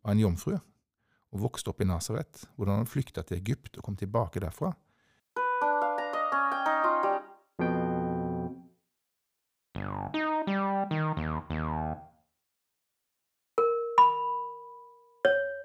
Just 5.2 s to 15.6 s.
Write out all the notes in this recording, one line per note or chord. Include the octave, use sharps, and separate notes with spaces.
B4
D4
F5
A#5
D#5
C#4
G5
D#4
F4
G3
F2 B2 G5
G1
D#4
G3
D#3
D#2
D#2
A#4
B5
C#5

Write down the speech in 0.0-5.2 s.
av en jomfru, og vokste opp i Nasaret, hvordan han flykta til Egypt og kom tilbake derfra, eh,